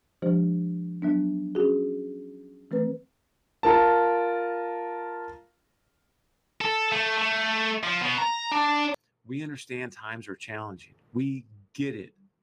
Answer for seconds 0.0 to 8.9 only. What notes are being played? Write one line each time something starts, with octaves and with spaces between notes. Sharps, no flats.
F3 G#3 D4 G4 C5
F#3 B3 D4
C#4 F#4 G#4
E3 A3 C4 B4
F4 A#4 A5
A4
A3
A3
F3
B2
A#5
D4